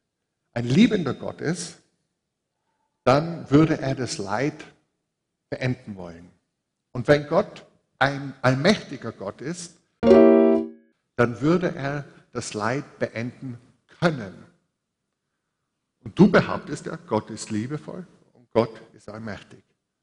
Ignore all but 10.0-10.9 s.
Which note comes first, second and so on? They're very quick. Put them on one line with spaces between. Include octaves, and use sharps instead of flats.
A#3 C#5 G4 E4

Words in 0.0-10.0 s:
ein liebender Gott ist, dann würde er das Leid beenden wollen. Und wenn Gott ein allmächtiger Gott ist,